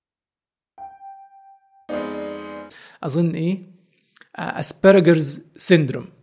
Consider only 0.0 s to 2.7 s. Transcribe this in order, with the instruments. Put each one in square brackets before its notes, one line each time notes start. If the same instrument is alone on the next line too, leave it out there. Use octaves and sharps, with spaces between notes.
[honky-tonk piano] G5
[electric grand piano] F2 G#3 D#4 [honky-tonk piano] B3 C5 D5